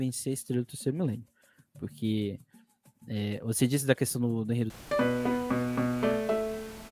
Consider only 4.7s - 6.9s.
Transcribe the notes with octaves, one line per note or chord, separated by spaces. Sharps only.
D5
B2 B4
B3
B2
B2
A3 D5
A3 E5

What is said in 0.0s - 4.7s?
vencer a estrela do terceiro milênio. Porque é, você disse da questão do, do enredo